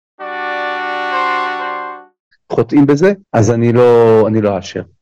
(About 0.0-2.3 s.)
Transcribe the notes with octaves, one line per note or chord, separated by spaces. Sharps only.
G3 D4 F#4 D5
C5
C5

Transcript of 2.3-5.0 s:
חוטאים בזה, אז אני לא, אני לא אאשר.